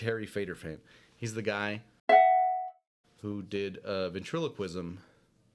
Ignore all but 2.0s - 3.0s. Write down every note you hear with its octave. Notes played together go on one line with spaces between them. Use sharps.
E5 F#5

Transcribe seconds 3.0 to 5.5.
who did uh, ventriloquism,